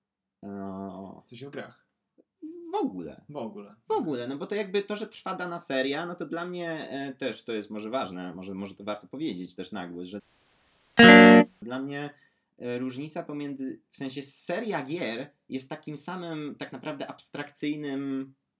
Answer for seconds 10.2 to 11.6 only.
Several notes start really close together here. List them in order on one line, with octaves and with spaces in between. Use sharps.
A#3 F#3 D4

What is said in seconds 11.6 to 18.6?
dla mnie e, różnica pomiędzy, w sensie seria gier jest takim samym tak naprawdę abstrakcyjnym